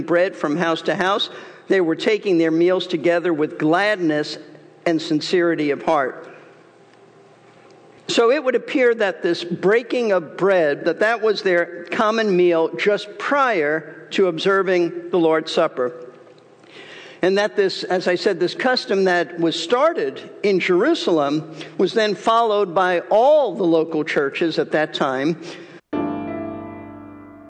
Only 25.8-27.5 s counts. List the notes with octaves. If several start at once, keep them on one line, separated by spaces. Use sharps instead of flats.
G1 G2 E3 A3 D4
E4